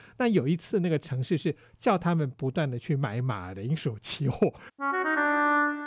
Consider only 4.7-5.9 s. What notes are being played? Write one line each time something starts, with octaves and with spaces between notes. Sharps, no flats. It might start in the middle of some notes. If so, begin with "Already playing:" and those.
C#4
F#4
D#4
D4